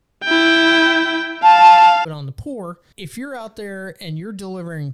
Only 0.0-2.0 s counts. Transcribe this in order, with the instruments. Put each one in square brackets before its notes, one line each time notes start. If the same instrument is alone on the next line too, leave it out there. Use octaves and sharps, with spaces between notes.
[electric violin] E4 G5
[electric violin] F5 [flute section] A5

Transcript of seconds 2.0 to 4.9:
it on the poor. If you're out there and you're delivering